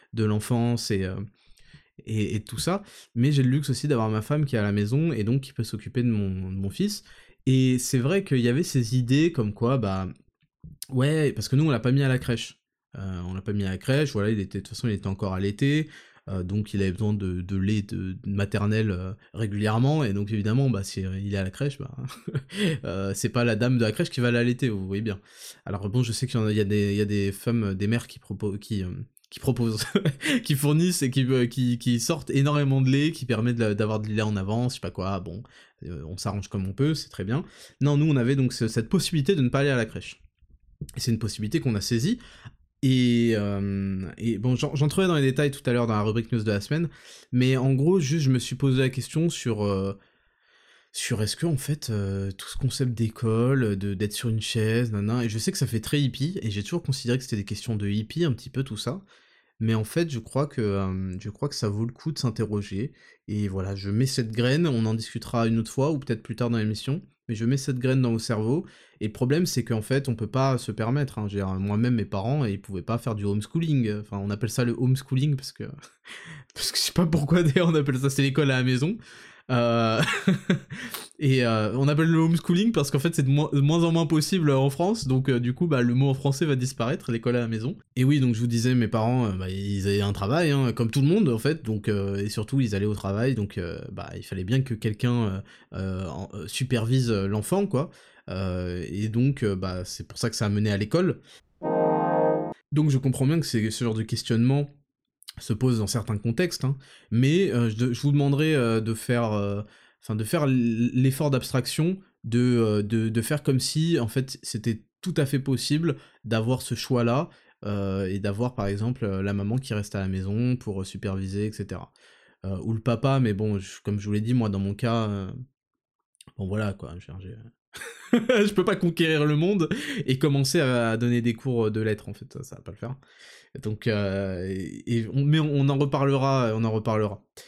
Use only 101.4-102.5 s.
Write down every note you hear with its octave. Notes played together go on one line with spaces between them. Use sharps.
D#3 F3 G#3 A#3 C4 D#4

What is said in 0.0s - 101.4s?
de l'enfance et et, tout ça, mais j'ai le luxe aussi d'avoir ma femme qui est à la maison et donc qui peut s'occuper de mon, de fils. Et c'est vrai qu'il y avait ces idées comme quoi, bah, Ouais, parce que nous, on l'a pas mis à la crèche. Euh, on l'a pas mis à la crèche, voilà, il était, de toute façon, il était encore à l'été, euh, donc il avait besoin de, de lait de, maternelle euh, régulièrement, et donc évidemment, bah, si il est à la crèche, bah, c'est pas la dame de la crèche qui va l'allaiter, vous voyez bien. Alors bon, je sais qu'il y, y a des femmes, des mères qui proposent, qui, qui proposent, qui fournissent et qui, qui, qui, sortent énormément de lait, qui permet d'avoir de lait en avance, je sais pas quoi, bon, on s'arrange comme on peut, c'est très bien. Non, nous, on avait donc cette possibilité de ne pas aller à la crèche. C'est une possibilité qu'on a saisie. Et, euh, et bon, j'entrerai dans les détails tout à l'heure dans la rubrique news de la semaine, mais en gros, juste je me suis posé la question sur euh, sur est-ce que en fait euh, tout ce concept d'école, de d'être sur une chaise, nan, et je sais que ça fait très hippie, et j'ai toujours considéré que c'était des questions de hippie un petit peu tout ça, mais en fait je crois que euh, je crois que ça vaut le coup de s'interroger, et voilà, je mets cette graine, on en discutera une autre fois ou peut-être plus tard dans l'émission, mais je mets cette graine dans vos cerveaux. Et le problème, c'est qu'en fait, on peut pas se permettre. Hein. Moi-même, mes parents, ils pouvaient pas faire du homeschooling. Enfin, on appelle ça le homeschooling parce que parce que je sais pas pourquoi d'ailleurs on appelle ça c'est l'école à la maison. Euh, et euh, on appelle le homeschooling parce qu'en fait c'est de, moins en moins possible en France, donc euh, du coup bah, le mot en français va disparaître, l'école à la maison. Et oui, donc je vous disais, mes parents, bah, ils avaient un travail, hein, comme tout le monde en fait, donc et surtout ils allaient au travail, donc bah il fallait bien que quelqu'un supervise l'enfant quoi. et donc c'est pour ça que ça a mené à l'école.